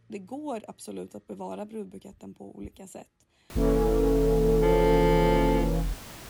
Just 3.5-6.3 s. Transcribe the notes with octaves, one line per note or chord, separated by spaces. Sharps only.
F1 E3 A#3 C#4 A4
F3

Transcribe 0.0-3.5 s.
det går absolut att bevara brudbuketten på olika sätt.